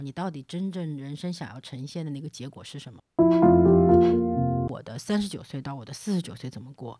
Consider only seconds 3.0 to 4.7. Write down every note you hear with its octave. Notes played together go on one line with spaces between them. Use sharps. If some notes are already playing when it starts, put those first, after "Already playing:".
F3 E4
F2 F4
F3 G4
A#3 F4
A#3
C3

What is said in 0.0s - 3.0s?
你到底真正人生想要呈现的那个结果是什么？